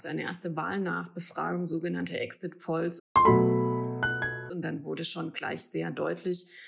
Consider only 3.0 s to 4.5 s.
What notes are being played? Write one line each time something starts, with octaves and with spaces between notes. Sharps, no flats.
C6
B2 F#3 A3 B5
F#6
G#6